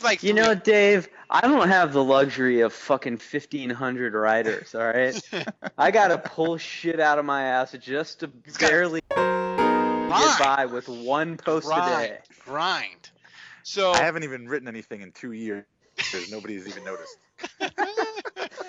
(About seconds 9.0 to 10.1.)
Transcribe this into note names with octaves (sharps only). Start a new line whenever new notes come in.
C#5
F#3 A#4 C5
B3 D#4 G#4 A#4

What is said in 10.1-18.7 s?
grind. get by with one post a grind, day. grind. So I haven't even written anything in two years because nobody's even noticed.